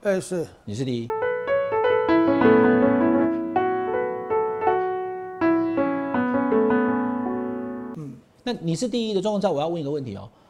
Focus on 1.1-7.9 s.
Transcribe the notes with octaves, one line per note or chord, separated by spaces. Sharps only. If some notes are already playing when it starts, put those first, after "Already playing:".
Already playing: A4
B4
C#5
A4
B4
A4
E4
C#4
B3
A3
B3
C#4
E4
C#4
E4
F#4
A4
B4
A4
A4
F#4
E4
C#4
B3
C#4
A3
B3
C#4
F#4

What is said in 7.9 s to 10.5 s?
嗯，那你是第一的状况下，我要问一个问题哦。